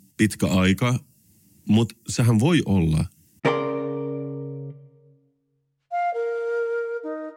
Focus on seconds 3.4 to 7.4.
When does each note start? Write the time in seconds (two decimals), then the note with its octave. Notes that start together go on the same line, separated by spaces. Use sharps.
3.45 C#3 A#4 D5 F#5 C6
5.91 F5
6.13 A#4
7.03 D#4